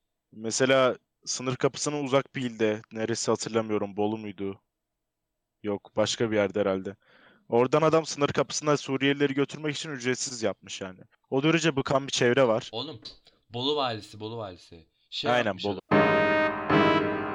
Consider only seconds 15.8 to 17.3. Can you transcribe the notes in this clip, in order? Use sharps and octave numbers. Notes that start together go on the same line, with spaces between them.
A1 G2 D#3 G#3 D#4
A1 G2 D#3 G#3 E4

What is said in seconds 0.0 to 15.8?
Mesela sınır kapısına uzak bir ilde, neresi hatırlamıyorum, Bolu muydu? Yok, başka bir yerde herhalde. Oradan adam sınır kapısına Suriyelileri götürmek için ücretsiz yapmış yani. O derece bıkan bir çevre var. Oğlum Bolu valisi, Bolu valisi. Şey Aynen, yapmış Bolu.